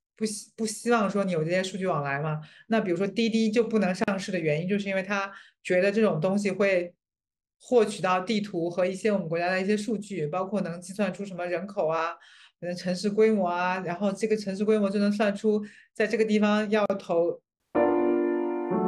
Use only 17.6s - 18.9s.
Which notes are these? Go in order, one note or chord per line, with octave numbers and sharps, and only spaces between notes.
B3 D4 F4 A#4 D5
F#3 A3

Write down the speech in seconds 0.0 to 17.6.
不希不希望说你有这些数据往来嘛？那比如说滴滴就不能上市的原因，就是因为他觉得这种东西会获取到地图和一些我们国家的一些数据，包括能计算出什么人口啊，嗯，城市规模啊，然后这个城市规模就能算出在这个地方要投，